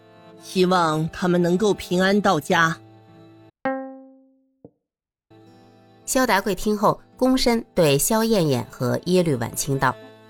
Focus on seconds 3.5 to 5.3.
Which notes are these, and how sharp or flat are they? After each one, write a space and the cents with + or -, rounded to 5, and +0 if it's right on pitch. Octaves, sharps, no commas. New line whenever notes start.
C4 +25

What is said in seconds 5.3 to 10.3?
萧达贵听后，躬身对萧燕燕和耶律婉清道